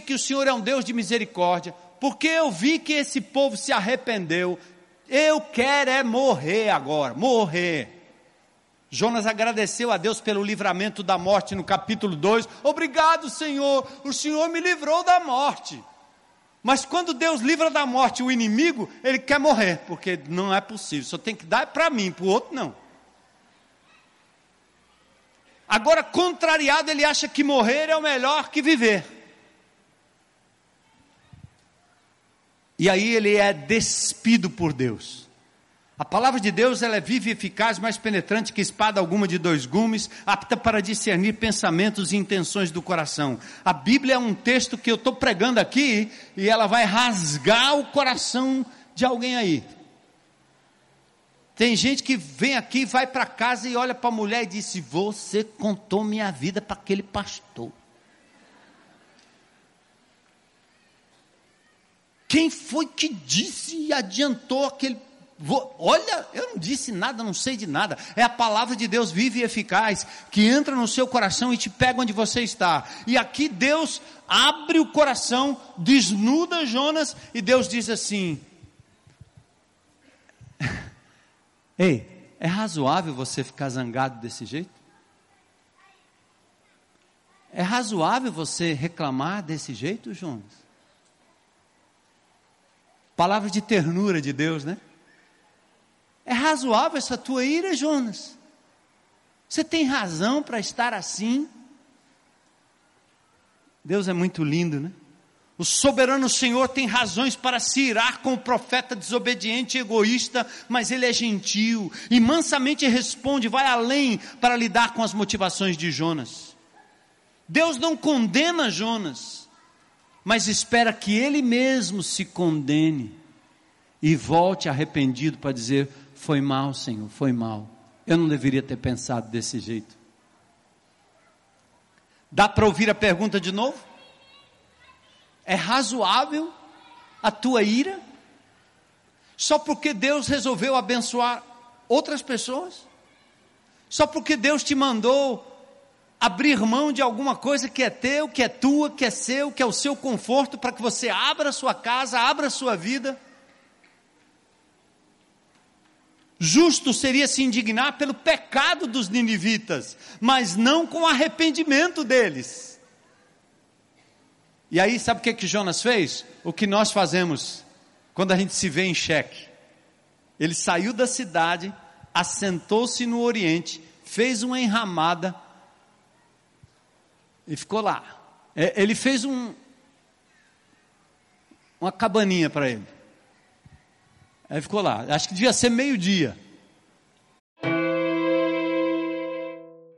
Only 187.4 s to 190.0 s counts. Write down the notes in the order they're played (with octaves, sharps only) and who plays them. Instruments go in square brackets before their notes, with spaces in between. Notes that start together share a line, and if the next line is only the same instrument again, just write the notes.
[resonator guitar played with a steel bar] E3 [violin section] E4 C5